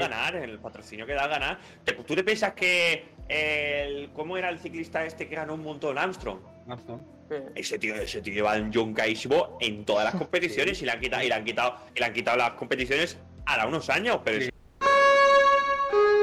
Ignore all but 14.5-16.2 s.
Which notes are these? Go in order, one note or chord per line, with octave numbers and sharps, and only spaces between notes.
C#5
G#4